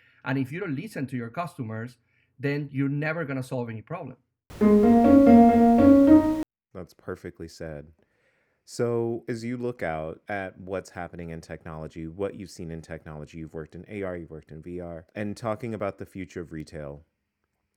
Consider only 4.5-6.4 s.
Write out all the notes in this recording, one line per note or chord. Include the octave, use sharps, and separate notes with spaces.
G#3
A#3
C#4
A#3
A#3
C#4
D#4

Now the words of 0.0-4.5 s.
And if you don't listen to your customers, then you're never going to solve any problem.